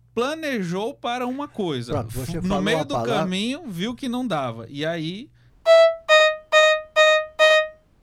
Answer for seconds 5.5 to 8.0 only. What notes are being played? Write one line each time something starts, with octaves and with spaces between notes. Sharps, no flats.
E5
D#5
D#5
D#5
D#5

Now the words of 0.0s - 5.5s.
planejou para uma coisa. Pronto, você no falou meio do palavra- caminho, viu que não dava. E aí